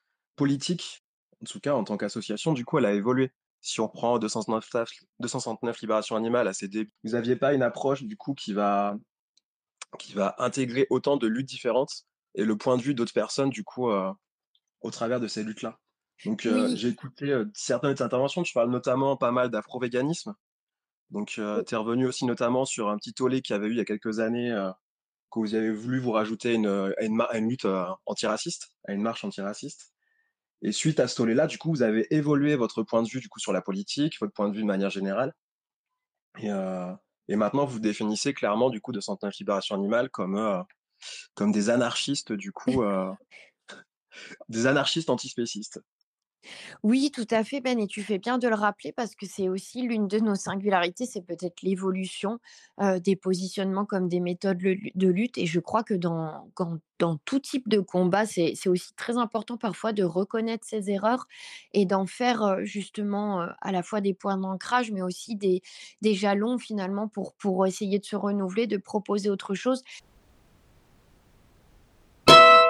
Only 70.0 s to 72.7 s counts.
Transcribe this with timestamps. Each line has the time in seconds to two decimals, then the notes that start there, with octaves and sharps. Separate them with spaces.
72.28 B4 E5 C6 E6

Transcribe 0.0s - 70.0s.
politique, en tout cas en tant qu'association, du coup, elle a évolué. Si on prend 269, 269 Libération Animale à ses débuts, vous n'aviez pas une approche du coup qui va qui va intégrer autant de luttes différentes et le point de vue d'autres personnes du coup euh, au travers de ces luttes-là? Donc euh, Oui. j'ai écouté euh, certaines interventions, tu parles notamment pas mal d'afro-véganisme. Donc euh, tu es revenu aussi notamment sur un petit tollé qu'il y avait eu il y a quelques années euh, que vous avez voulu vous rajouter une, à une, à une lutte euh, antiraciste, à une marche antiraciste. Et suite à ce tollé-là, du coup, vous avez évolué votre point de vue du coup sur la politique, votre point de vue de manière générale. Et, euh, et maintenant, vous définissez clairement du coup de Centenaire Libération Animale comme euh, comme des anarchistes du coup, euh, des anarchistes antispécistes. Oui, tout à fait, Ben, et tu fais bien de le rappeler parce que c'est aussi l'une de nos singularités, c'est peut-être l'évolution euh, des positionnements comme des méthodes de lutte. Et je crois que dans, quand- dans tout type de combat, c'est aussi très important parfois de reconnaître ses erreurs et d'en faire euh, justement euh, à la fois des points d'ancrage, mais aussi des, des jalons finalement pour, pour essayer de se renouveler, de proposer autre chose